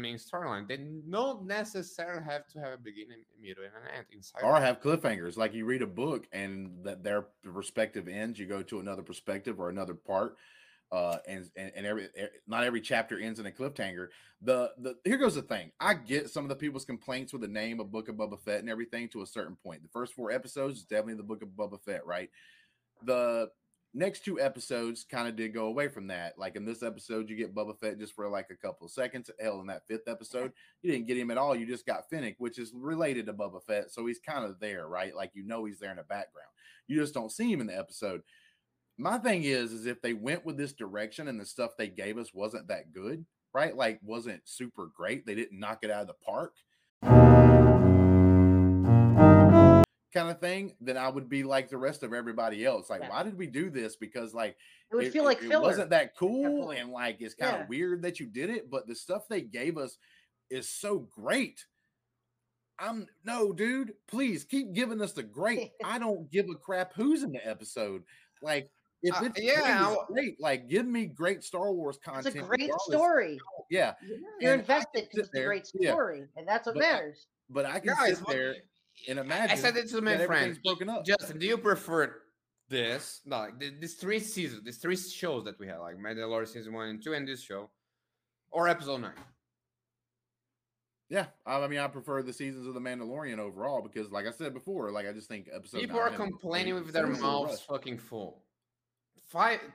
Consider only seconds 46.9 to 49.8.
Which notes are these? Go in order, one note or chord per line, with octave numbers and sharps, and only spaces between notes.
D#2 B2
F#2
A#2
G1 D#3
F#1 E4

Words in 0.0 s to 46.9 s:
main storyline they don't necessarily have to have a beginning a middle and an end inside Or have cliffhangers. Like you read a book and that their perspective ends, you go to another perspective or another part. Uh, and, and and every not every chapter ends in a cliffhanger. The the here goes the thing. I get some of the people's complaints with the name of Book of Boba Fett and everything to a certain point. The first four episodes is definitely the Book of Boba Fett, right? The next two episodes kind of did go away from that. Like in this episode, you get Boba Fett just for like a couple of seconds. Hell, in that fifth episode, you didn't get him at all. You just got Finnick, which is related to Boba Fett. So he's kind of there, right? Like you know he's there in the background. You just don't see him in the episode. My thing is, is if they went with this direction and the stuff they gave us wasn't that good, right? Like wasn't super great. They didn't knock it out of the park